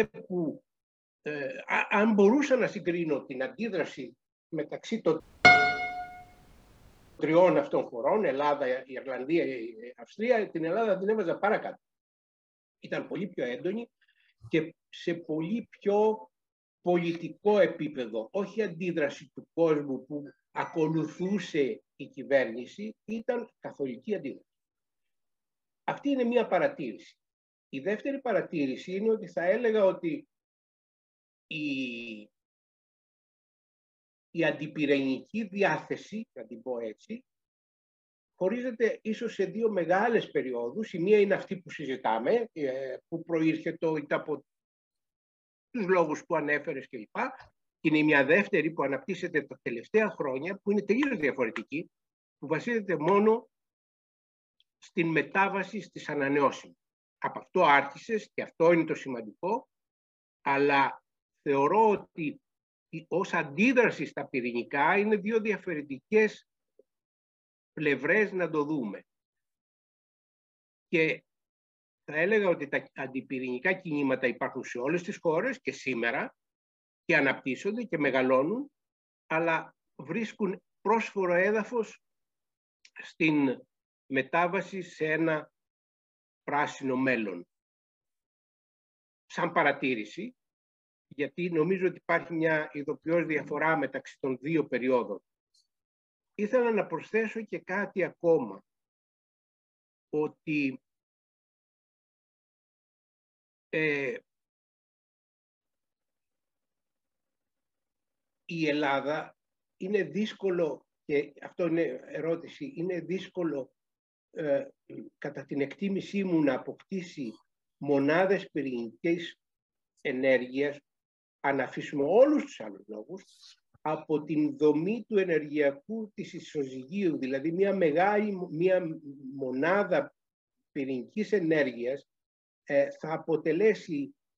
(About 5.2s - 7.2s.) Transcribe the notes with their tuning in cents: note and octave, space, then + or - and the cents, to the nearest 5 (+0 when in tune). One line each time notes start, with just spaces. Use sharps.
F#5 -45